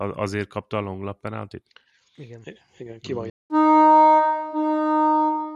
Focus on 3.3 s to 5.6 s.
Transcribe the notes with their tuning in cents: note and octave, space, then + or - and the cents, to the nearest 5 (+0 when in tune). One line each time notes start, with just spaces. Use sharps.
D#4 -5
D#4 -20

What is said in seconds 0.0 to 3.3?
Azért kapta a long lap penalty Igen. Igen, ki van Mm.